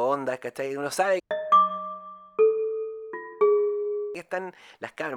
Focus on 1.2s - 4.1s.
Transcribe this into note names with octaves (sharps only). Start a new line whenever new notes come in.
D#5
D6
A4
F4
G#4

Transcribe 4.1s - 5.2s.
que están, las cabras,